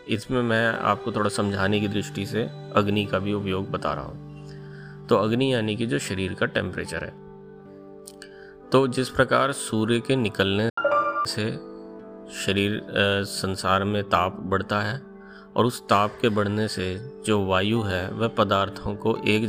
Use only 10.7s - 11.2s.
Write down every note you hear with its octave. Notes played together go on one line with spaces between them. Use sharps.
F6
D5
D6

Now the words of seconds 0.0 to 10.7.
इसमें मैं आपको थोड़ा समझाने की दृष्टि से अग्नि का भी उपयोग बता रहा हूँ। तो अग्नि यानी कि जो शरीर का टेम्परेचर है। तो जिस प्रकार सूर्य के निकलने